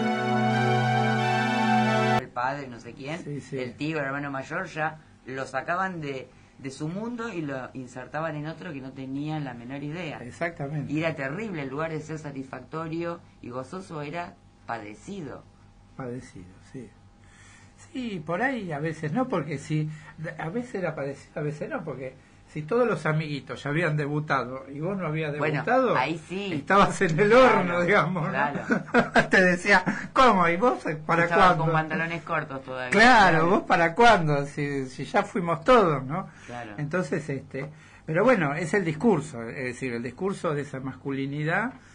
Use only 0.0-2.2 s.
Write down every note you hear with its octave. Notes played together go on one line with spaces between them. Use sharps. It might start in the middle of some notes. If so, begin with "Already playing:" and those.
Already playing: B2 A3 F#5
G5
A5
G5
E5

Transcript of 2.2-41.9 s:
el padre, no sé quién, Sí, sí. el tío, el hermano mayor, ya lo sacaban de, de su mundo y lo insertaban en otro que no tenían la menor idea. Exactamente. Y era terrible, en lugar de ser satisfactorio y gozoso, era padecido. Padecido, sí. Sí, por ahí a veces no, porque si a veces era padecido, a veces no, porque si todos los amiguitos ya habían debutado y vos no habías Bueno, debutado, ahí sí. estabas en el horno, Claro, digamos. Te decía, ¿cómo? ¿Y vos para Estaba cuándo? con pantalones cortos todavía. Claro, vos para cuándo, si, si ya fuimos todos, ¿no? Claro. Entonces, este, pero bueno, es el discurso, es decir, el discurso de esa masculinidad